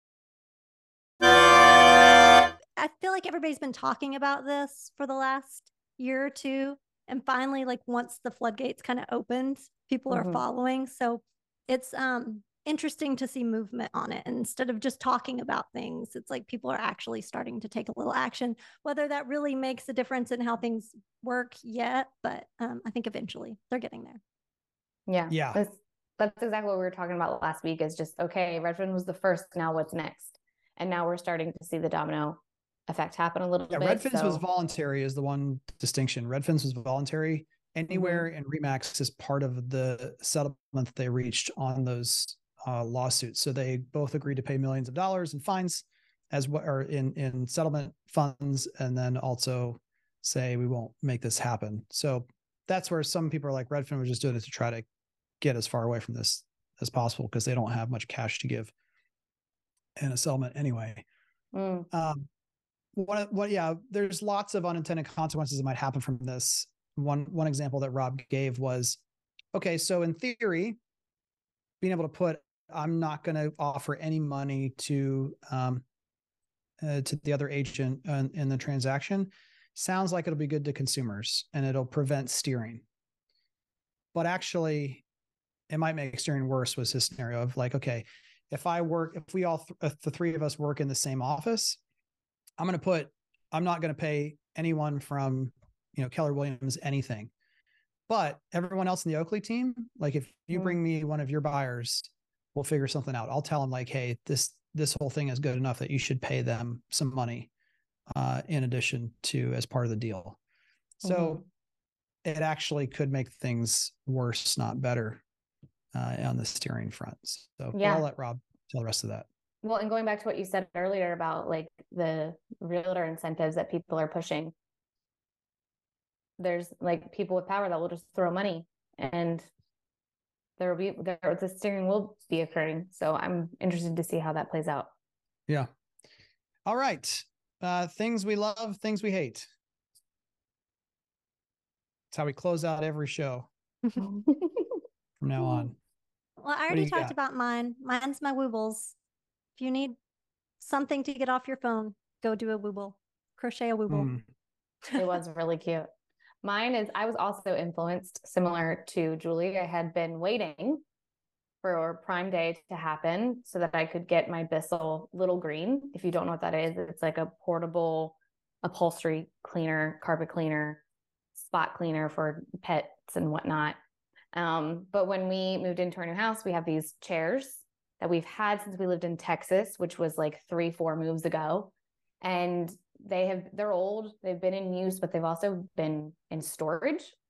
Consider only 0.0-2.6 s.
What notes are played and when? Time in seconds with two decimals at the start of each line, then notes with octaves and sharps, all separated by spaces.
1.22 E2 B3 F4 D5 D6 G6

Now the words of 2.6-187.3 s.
I feel like everybody's been talking about this for the last year or two. And finally, like once the floodgates kind of opened, people mm-hmm. are following. So it's um interesting to see movement on it. And instead of just talking about things, it's like people are actually starting to take a little action. Whether that really makes a difference in how things work yet, but um, I think eventually they're getting there. Yeah. Yeah. That's, that's exactly what we were talking about last week is just okay, Redfin was the first. Now what's next? And now we're starting to see the domino effect happen a little yeah, bit. Redfins so. was voluntary is the one distinction. Redfins was voluntary. Anywhere mm-hmm. and Remax is part of the settlement they reached on those uh, lawsuits. So they both agreed to pay millions of dollars in fines as well or in in settlement funds and then also say we won't make this happen. So that's where some people are like Redfin was just doing it to try to get as far away from this as possible because they don't have much cash to give in a settlement anyway. Mm. Um, what what yeah there's lots of unintended consequences that might happen from this one one example that rob gave was okay so in theory being able to put i'm not going to offer any money to um uh, to the other agent in, in the transaction sounds like it'll be good to consumers and it'll prevent steering but actually it might make steering worse was his scenario of like okay if i work if we all th- if the three of us work in the same office I'm going to put, I'm not going to pay anyone from, you know, Keller Williams anything. But everyone else in the Oakley team, like if you bring me one of your buyers, we'll figure something out. I'll tell them like, hey, this this whole thing is good enough that you should pay them some money uh, in addition to as part of the deal. So mm-hmm. it actually could make things worse, not better, uh, on the steering front. So yeah. I'll let Rob tell the rest of that. Well, and going back to what you said earlier about like the realtor incentives that people are pushing, there's like people with power that will just throw money and there will be there the steering will be occurring. So I'm interested to see how that plays out. Yeah. All right. uh, things we love, things we hate. It's how we close out every show from now on. Well, I already talked got? about mine. Mine's my Woobles. If you need something to get off your phone, go do a Wooble. Crochet a Wooble. Mm. it was really cute. Mine is I was also influenced similar to Julie. I had been waiting for Prime Day to happen so that I could get my Bissell Little Green. If you don't know what that is, it's like a portable upholstery cleaner, carpet cleaner, spot cleaner for pets and whatnot. Um, but when we moved into our new house, we have these chairs that we've had since we lived in Texas, which was like three, four moves ago. And they have they're old, they've been in use, but they've also been in storage